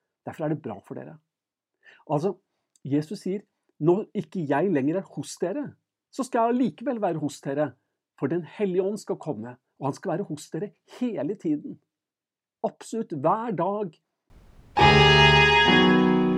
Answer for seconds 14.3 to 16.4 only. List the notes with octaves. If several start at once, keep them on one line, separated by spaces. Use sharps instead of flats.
D2 G4 G#4 G#5 A#5
D#3 F#3 B3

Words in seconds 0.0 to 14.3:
Derfor er det bra for dere. Altså, Jesus sier når ikke jeg lenger er hos dere, så skal jeg likevel være hos dere, for Den hellige ånd skal komme og han skal være hos dere hele tiden. Absolutt hver dag,